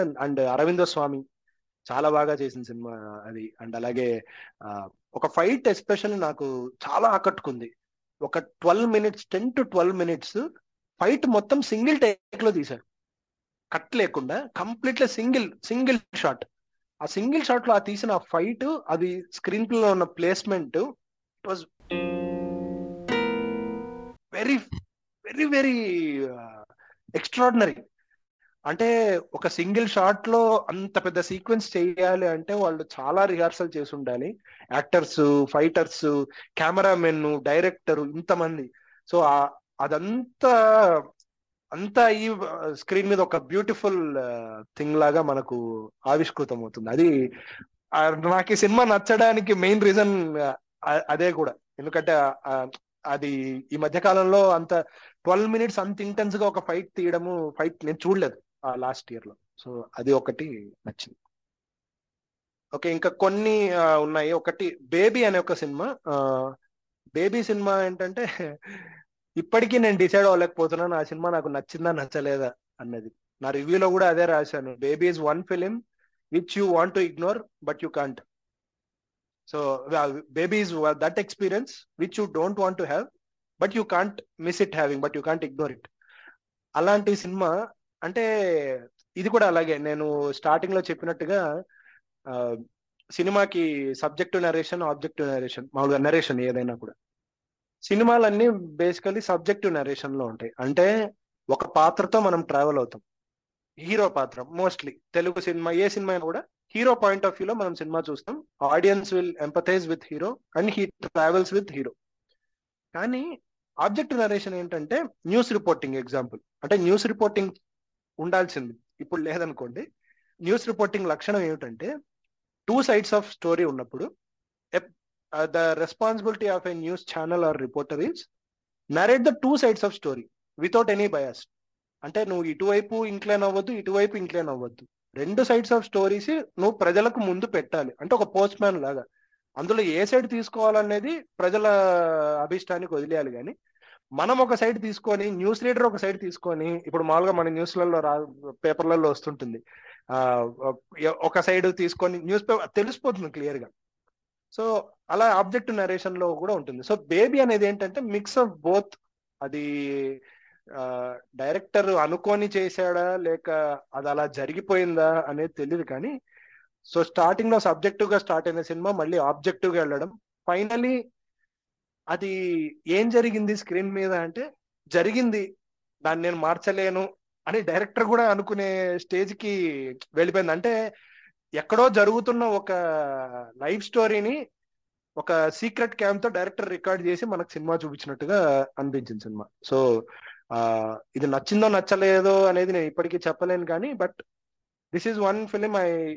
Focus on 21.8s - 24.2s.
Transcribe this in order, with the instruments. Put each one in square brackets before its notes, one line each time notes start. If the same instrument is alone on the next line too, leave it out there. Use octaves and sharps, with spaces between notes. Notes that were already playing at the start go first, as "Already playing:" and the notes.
[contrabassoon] F#2 [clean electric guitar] F3
[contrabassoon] A2 [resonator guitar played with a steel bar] B3 A#4